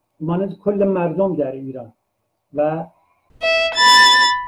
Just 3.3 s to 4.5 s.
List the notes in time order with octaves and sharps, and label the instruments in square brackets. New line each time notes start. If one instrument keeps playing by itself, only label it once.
[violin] E5
B5 A6